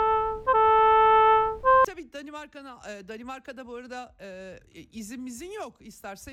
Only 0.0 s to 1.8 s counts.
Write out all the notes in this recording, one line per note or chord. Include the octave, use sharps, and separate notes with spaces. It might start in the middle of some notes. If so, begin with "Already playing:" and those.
Already playing: A4
C5
A4
C5